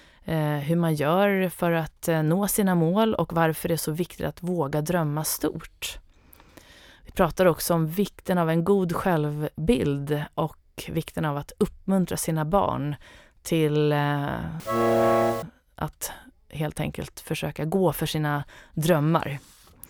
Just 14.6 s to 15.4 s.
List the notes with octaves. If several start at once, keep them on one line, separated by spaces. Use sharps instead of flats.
A#2 C#5 E5